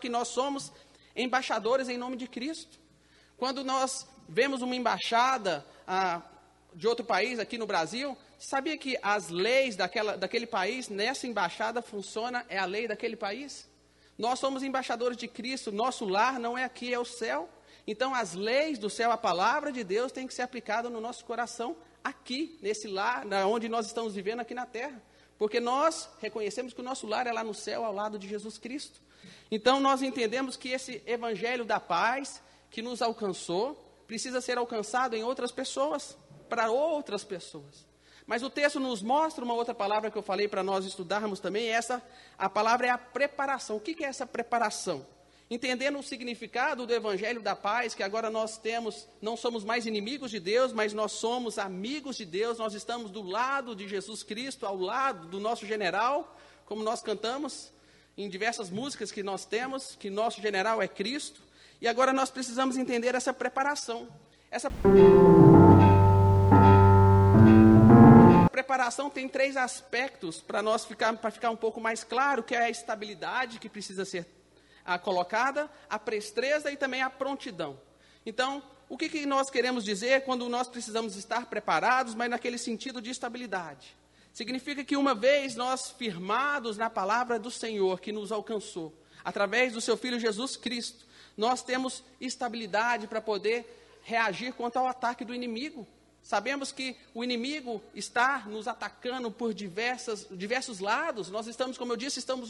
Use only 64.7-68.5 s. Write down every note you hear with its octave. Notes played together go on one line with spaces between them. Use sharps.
G3
F3
F3
E3
D3
G2
G2
G2
A2
A2
A#2
D3
F3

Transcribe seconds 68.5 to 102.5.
preparação tem três aspectos para nós ficar, para ficar um pouco mais claro, que é a estabilidade que precisa ser a, colocada, a prestreza e também a prontidão. Então, o que, que nós queremos dizer quando nós precisamos estar preparados, mas naquele sentido de estabilidade? Significa que uma vez nós firmados na palavra do Senhor que nos alcançou, através do seu Filho Jesus Cristo, nós temos estabilidade para poder reagir contra o ataque do inimigo. Sabemos que o inimigo está nos atacando por diversas, diversos lados. Nós estamos, como eu disse, estamos